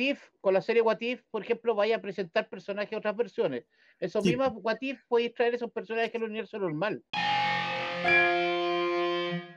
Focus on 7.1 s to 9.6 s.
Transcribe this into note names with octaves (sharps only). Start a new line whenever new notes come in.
F3 G#5
F4 F5 G#6 D7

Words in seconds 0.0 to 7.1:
If, con la serie What If, por ejemplo, vaya a presentar personajes de otras versiones. Esos mismos What If podéis traer esos personajes al universo normal.